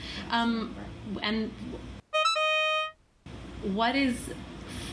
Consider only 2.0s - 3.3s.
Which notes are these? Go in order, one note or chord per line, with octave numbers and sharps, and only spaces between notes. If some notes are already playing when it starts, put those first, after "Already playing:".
D#5
E6
D#5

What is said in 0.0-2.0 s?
Um, and